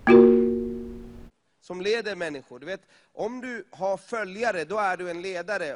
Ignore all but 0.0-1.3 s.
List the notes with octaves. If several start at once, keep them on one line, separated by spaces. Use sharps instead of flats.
A#3 F4 F#4 A#4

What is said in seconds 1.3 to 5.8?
som leder människor. Du vet, om du har följare, då är du en ledare.